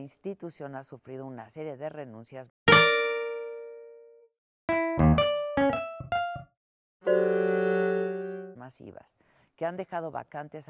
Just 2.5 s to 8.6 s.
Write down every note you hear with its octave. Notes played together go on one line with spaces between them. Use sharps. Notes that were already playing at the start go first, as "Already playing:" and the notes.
A#4 D5
E4
D#2
D5
C#4
E5
F5
F#3 F#4 G4 A4 C5 D5